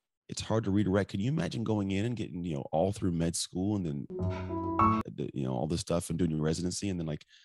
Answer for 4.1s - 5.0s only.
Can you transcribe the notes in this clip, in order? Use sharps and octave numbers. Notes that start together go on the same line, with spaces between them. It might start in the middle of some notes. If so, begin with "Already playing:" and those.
Already playing: F#3
F#2
F#2
E4
E4
A2 C#6 E6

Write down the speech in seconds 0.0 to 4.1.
it's hard to redirect. Can you imagine going in and getting you know all through med school and then